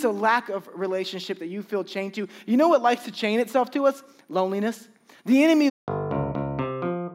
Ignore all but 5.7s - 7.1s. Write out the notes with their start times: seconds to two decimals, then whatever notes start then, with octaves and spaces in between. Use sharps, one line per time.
5.88 G1
6.11 C#2
6.35 C#2
6.59 C3
6.82 F3